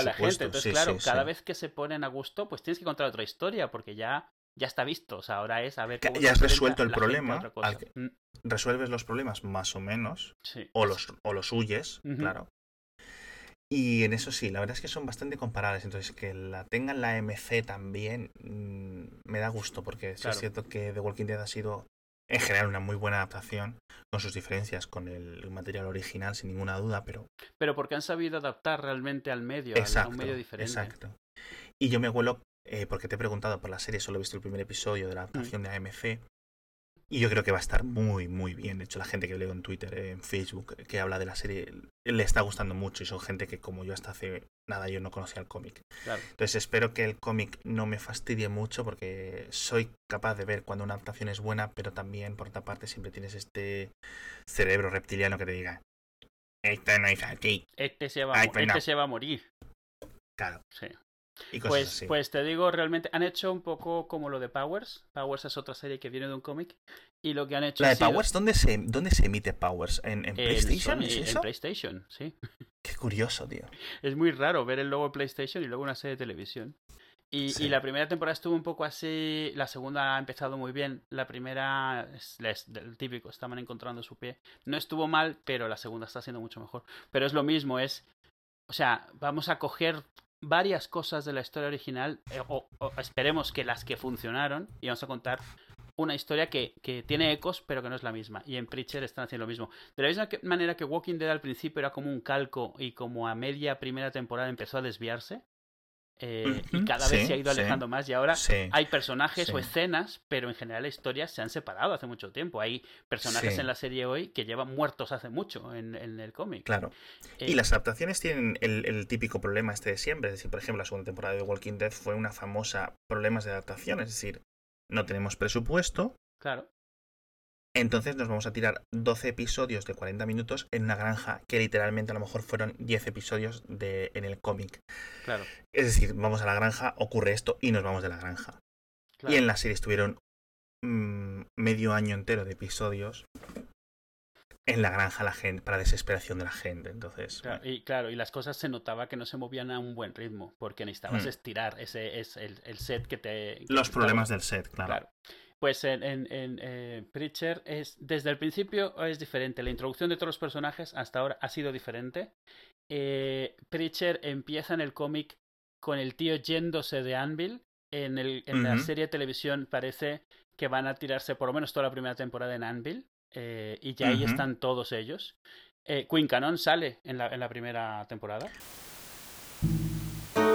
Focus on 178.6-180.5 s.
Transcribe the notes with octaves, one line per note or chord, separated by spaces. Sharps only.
A1 D#3 E3
A3 D#4 F#4